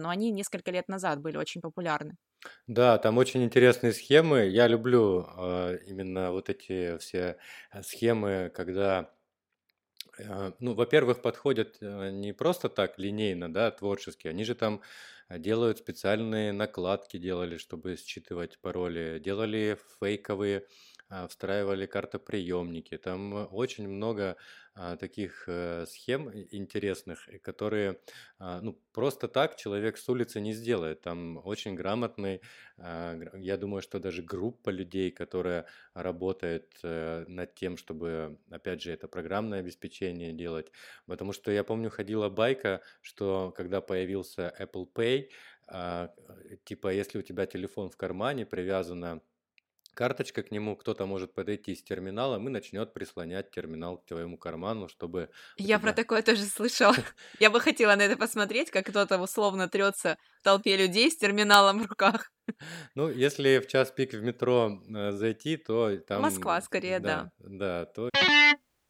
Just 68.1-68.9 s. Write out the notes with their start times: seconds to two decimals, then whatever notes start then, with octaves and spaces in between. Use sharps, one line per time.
68.15 C#4
68.22 F#4
68.28 D4